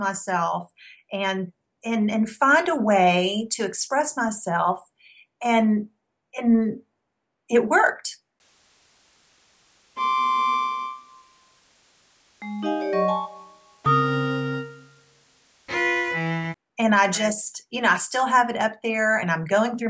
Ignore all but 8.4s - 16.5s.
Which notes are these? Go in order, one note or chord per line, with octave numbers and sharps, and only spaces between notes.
C6 D6
G#3
D#4 G4 D#5 F5 G#5
G4 C#5 D5
F#3 D#5 C#6
G#5 A5 C6 C#6
C#3 C4 A#4 D#6
F4 B4
E3